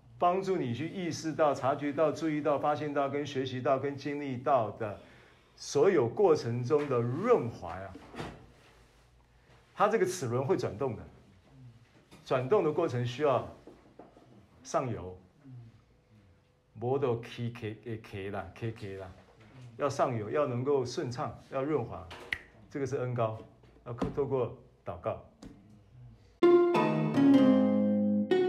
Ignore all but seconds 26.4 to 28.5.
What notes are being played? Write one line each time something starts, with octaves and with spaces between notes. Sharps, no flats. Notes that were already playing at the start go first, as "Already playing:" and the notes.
F4
D#2 D#3 A3 B4 A5
A#2 C#4
G#2 C4
F#4